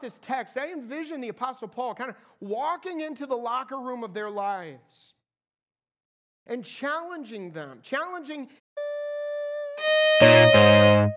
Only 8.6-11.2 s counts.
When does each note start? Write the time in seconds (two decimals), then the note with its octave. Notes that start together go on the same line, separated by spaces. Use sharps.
8.77 D5
9.81 D#5
10.22 A#2 D#4 C#5
10.54 G#2 C5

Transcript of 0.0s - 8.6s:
this text, I envision the Apostle Paul kind of walking into the locker room of their lives and challenging them, challenging